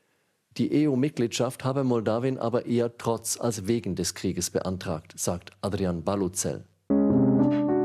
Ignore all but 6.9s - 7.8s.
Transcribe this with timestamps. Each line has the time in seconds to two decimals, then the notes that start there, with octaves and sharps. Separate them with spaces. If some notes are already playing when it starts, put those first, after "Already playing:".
Already playing: G#3 C#4
7.10 C3
7.39 D4
7.68 F#4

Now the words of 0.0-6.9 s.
Die EU-Mitgliedschaft habe Moldawien aber eher trotz als wegen des Krieges beantragt, sagt Adrian Baluzel.